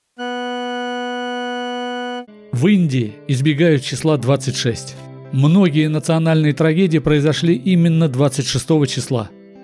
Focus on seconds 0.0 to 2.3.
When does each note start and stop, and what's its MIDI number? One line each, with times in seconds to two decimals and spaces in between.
0.19 2.19 59
0.19 2.19 90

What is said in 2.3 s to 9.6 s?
В Индии избегают числа 26. Многие национальные трагедии произошли именно 26 числа.